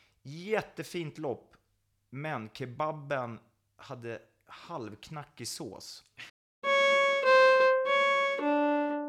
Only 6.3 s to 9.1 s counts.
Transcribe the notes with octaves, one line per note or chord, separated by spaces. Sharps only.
C#5
C5
C#5
D4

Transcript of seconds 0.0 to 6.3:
jättefint lopp, men kebaben hade halvknackig sås.